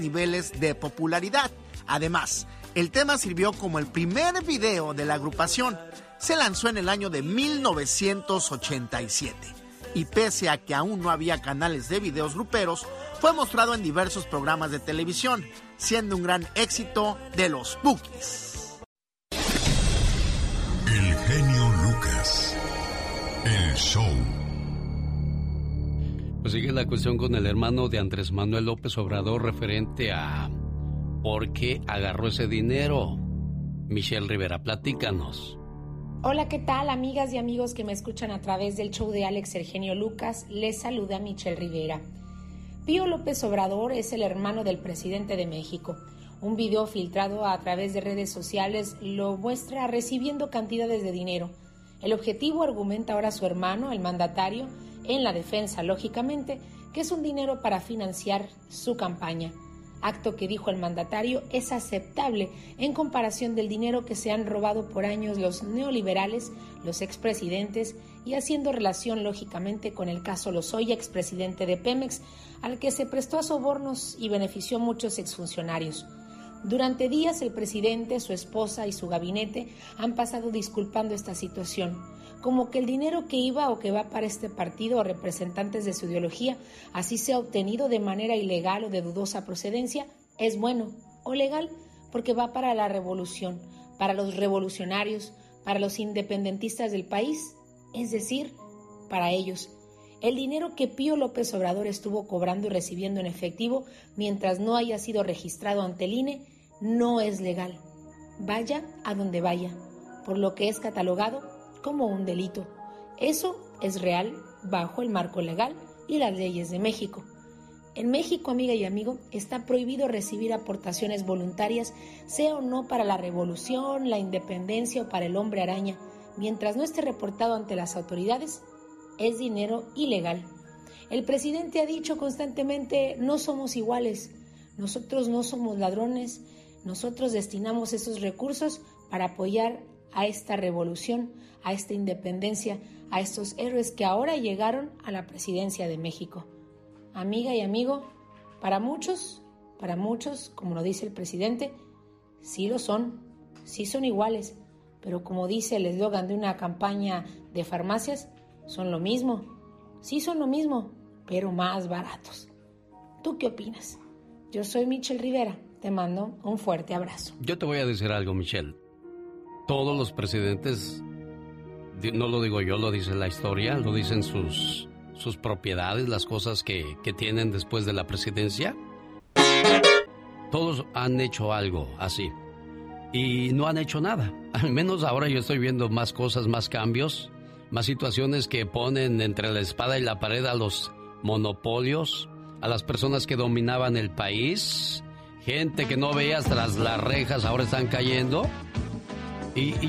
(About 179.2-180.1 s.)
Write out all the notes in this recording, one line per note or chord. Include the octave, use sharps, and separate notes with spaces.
C#3 C#4 F4
F#2 G#3
A#4 C#5 D5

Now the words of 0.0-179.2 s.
niveles de popularidad. Además, el tema sirvió como el primer video de la agrupación. Se lanzó en el año de 1987 y pese a que aún no había canales de videos gruperos, fue mostrado en diversos programas de televisión, siendo un gran éxito de los Bookies. El genio Lucas, el show. Pues sigue la cuestión con el hermano de Andrés Manuel López Obrador referente a por qué agarró ese dinero. Michelle Rivera, platícanos. Hola, ¿qué tal amigas y amigos que me escuchan a través del show de Alex Eugenio Lucas? Les saluda Michelle Rivera. Pío López Obrador es el hermano del presidente de México. Un video filtrado a través de redes sociales lo muestra recibiendo cantidades de dinero. El objetivo, argumenta ahora su hermano, el mandatario, en la defensa, lógicamente, que es un dinero para financiar su campaña. Acto que dijo el mandatario es aceptable en comparación del dinero que se han robado por años los neoliberales, los expresidentes y haciendo relación lógicamente con el caso Lozoya, expresidente de Pemex, al que se prestó a sobornos y benefició a muchos exfuncionarios. Durante días el presidente, su esposa y su gabinete han pasado disculpando esta situación, como que el dinero que iba o que va para este partido o representantes de su ideología, así sea obtenido de manera ilegal o de dudosa procedencia, es bueno o legal porque va para la revolución, para los revolucionarios, para los independentistas del país, es decir, para ellos. El dinero que Pío López Obrador estuvo cobrando y recibiendo en efectivo mientras no haya sido registrado ante el INE no es legal. Vaya a donde vaya, por lo que es catalogado como un delito. Eso es real bajo el marco legal y las leyes de México. En México, amiga y amigo, está prohibido recibir aportaciones voluntarias, sea o no para la revolución, la independencia o para el hombre araña, mientras no esté reportado ante las autoridades es dinero ilegal. El presidente ha dicho constantemente, no somos iguales, nosotros no somos ladrones, nosotros destinamos esos recursos para apoyar a esta revolución, a esta independencia, a estos héroes que ahora llegaron a la presidencia de México. Amiga y amigo, para muchos, para muchos, como lo dice el presidente, sí lo son, sí son iguales, pero como dice el eslogan de una campaña de farmacias, son lo mismo. Sí son lo mismo, pero más baratos. ¿Tú qué opinas? Yo soy Michelle Rivera. Te mando un fuerte abrazo. Yo te voy a decir algo, Michelle. Todos los presidentes, no lo digo yo, lo dice la historia, lo dicen sus, sus propiedades, las cosas que, que tienen después de la presidencia.